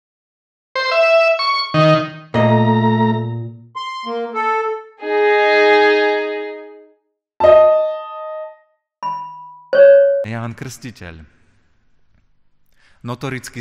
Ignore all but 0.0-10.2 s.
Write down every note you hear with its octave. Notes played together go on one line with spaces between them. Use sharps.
C5
E5
C#6
D#3
A#2 A3 D#5 A#5
C6
A#3
A4
D#4 G#4
D#5 A5
B5
C5 C#5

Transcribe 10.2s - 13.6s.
Ján Krstiteľ? Notoricky